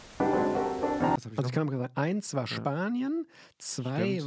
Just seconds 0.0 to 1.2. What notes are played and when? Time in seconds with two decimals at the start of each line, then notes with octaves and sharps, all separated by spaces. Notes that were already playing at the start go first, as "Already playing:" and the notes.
0.20 G3 D4 D#4 B4 F#5
0.33 F#3 G#3 C4 D4
0.54 C4 F#4 G4 A4 A#4
0.82 C4 D4 A4
1.00 E2 B2 C4 D4 G5 A#5